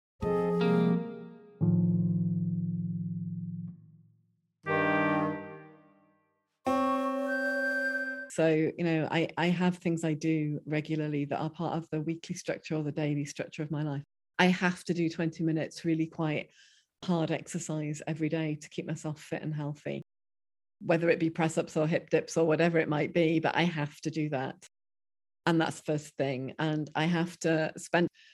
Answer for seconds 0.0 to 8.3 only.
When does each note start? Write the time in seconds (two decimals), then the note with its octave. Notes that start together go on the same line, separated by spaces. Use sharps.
0.22 F3 C4 G#4 A4 D#5
0.61 C3 G3 G#3 A#3
1.61 A2 D#3 F3
4.67 G2 D#3 G4
6.67 C4 C#5 C#6
7.27 G6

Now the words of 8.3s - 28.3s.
So, you know, I, I have things I do regularly that are part of the weekly structure or the daily structure of my life. I have to do 20 minutes really quite hard exercise every day to keep myself fit and healthy, whether it be press ups or hip dips or whatever it might be, but I have to do that. And that's first thing. And I have to spend